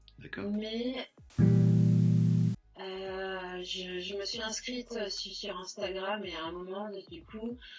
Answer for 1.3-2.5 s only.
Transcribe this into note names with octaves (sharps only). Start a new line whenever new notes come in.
A#2 E3 G3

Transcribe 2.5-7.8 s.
euh, je, me suis inscrite sur, Instagram et à un moment, du coup,